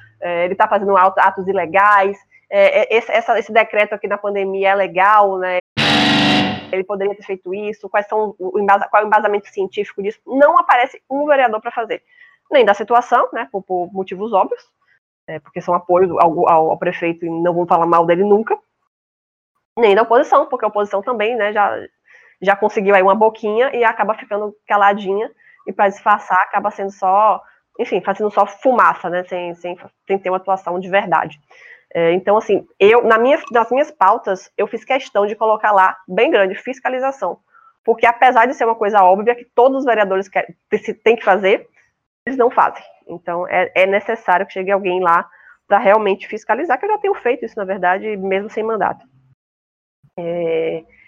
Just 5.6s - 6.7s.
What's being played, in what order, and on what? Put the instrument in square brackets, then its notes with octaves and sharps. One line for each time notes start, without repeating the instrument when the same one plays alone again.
[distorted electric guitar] D2 G2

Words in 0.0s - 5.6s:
é, ele está fazendo atos ilegais, é, é, esse, essa, esse, decreto aqui na pandemia é legal, né?